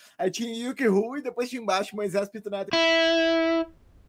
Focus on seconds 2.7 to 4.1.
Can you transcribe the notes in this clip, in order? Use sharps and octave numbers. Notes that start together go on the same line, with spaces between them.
E4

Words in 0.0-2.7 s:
Aí tinha Yuki Rui, depois tinha embaixo Moisés Pinto Neto.